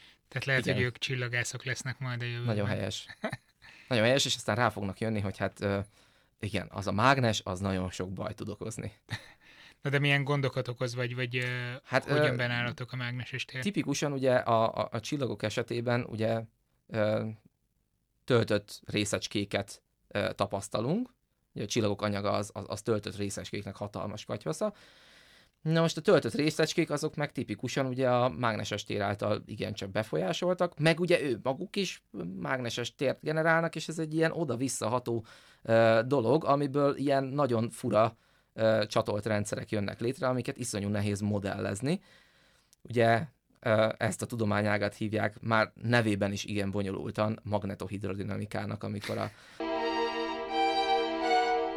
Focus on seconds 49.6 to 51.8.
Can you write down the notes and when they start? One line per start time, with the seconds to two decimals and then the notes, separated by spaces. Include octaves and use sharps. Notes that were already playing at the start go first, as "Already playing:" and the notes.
Already playing: A#3 E4 G4
49.80 A#5
50.50 A#3 E4 G4 G5
51.22 F#5